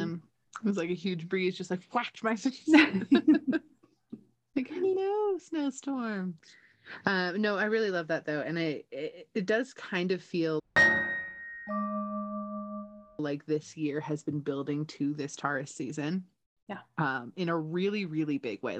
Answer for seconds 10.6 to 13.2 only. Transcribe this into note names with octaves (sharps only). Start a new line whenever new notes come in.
A#6
G#3 D#5 D6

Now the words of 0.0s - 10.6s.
um it was like a huge breeze just like whacked my face. Like hello snowstorm. Um, no, I really love that though, and I it, it does kind of feel